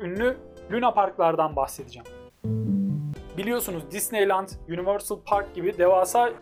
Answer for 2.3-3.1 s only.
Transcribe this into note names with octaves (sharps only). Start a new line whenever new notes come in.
A2 A3
G2 G3
D3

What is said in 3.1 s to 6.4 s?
Biliyorsunuz Disneyland, Universal Park gibi devasa